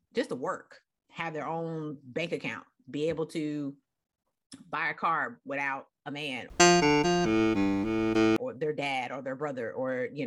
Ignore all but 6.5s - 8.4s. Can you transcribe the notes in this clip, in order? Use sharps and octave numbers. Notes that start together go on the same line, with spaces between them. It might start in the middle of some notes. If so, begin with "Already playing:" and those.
F3
D3
F3
A2
G2
A2
A2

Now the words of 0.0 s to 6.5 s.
just to work, have their own bank account, be able to buy a car without a man